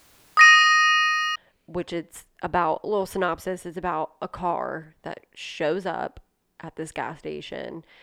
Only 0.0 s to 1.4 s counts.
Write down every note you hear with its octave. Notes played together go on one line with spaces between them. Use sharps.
D#6 A#6 D#7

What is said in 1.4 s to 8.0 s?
which it's about a little synopsis it's about a car that shows up at this gas station